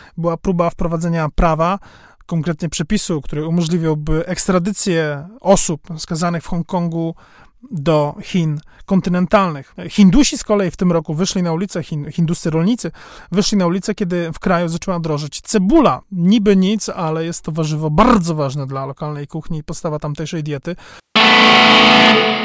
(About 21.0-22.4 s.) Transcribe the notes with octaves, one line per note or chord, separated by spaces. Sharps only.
A3 B3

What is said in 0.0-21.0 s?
była próba wprowadzenia prawa, konkretnie przepisu, który umożliwiałby ekstradycję osób skazanych w Hongkongu do Chin kontynentalnych. Hindusi z kolei w tym roku wyszli na ulicę, hin, hinduscy rolnicy wyszli na ulicę, kiedy w kraju zaczęła drożyć cebula. Niby nic, ale jest to warzywo bardzo ważne dla lokalnej kuchni i podstawa tamtejszej diety,